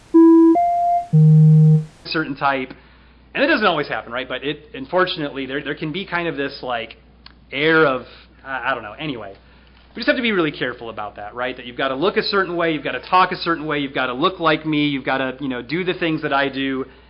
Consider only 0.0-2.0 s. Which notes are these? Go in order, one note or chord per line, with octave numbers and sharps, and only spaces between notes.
E4
F5
D#3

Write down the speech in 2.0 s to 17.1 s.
certain type. And it doesn't always happen, right? But it unfortunately there there can be kind of this like air of I don't know. Anyway, we just have to be really careful about that, right? That you've got to look a certain way, you've got to talk a certain way, you've got to look like me, you've got to, you know, do the things that I do.